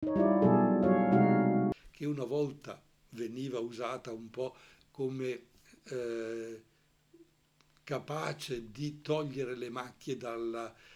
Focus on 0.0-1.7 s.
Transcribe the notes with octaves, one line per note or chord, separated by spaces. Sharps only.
D#4 C#5
G3 E4 F4 D5
B2 F#3 G3 G#4 A4
F#3 G3 C#5 F5
C3 G3 G#3 D#4 F#4 F5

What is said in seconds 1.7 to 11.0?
che una volta veniva usata un po' come... Eh, capace di togliere le macchie dalla,